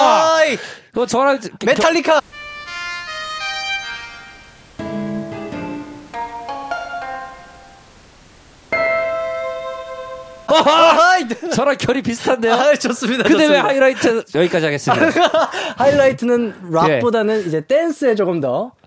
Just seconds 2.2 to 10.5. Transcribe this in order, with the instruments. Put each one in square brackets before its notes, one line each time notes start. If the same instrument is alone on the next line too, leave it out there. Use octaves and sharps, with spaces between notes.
[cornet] D5
F4
D#5
G5
A#3
[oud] D3 G#3 [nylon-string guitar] E4
[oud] D4 G4 G#4
[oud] F3 C5 [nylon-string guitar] D4
[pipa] A#3
C#4
F5
C4
[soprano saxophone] C5 [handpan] E5 [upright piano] C7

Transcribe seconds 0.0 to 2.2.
아하이! 그 저랑 메탈리카.